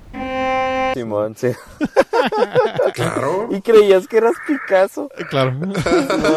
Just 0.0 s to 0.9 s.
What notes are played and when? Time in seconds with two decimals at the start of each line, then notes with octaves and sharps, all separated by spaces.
0.18 C4